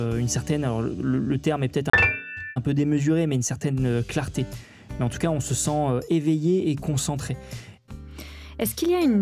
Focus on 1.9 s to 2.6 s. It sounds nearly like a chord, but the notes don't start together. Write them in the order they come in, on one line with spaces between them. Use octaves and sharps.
A6 E7 D7